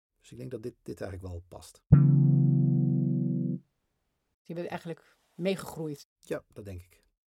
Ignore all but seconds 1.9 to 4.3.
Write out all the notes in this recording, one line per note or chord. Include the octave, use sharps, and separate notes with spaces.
C#3 E3 F#3 B3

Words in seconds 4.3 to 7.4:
Je bent eigenlijk meegegroeid. Ja, dat denk ik.